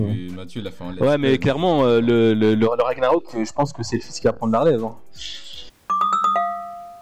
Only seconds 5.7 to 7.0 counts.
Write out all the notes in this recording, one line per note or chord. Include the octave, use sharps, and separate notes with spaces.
D6
D#6
E6
D#6
F5